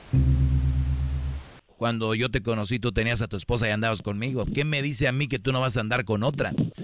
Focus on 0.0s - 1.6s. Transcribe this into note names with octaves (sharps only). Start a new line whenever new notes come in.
D#1 C#2 C3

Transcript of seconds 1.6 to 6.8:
Cuando yo te conocí tú tenías a tu esposa y andabas conmigo. ¿Qué me dice a mí que tú no vas a andar con otra?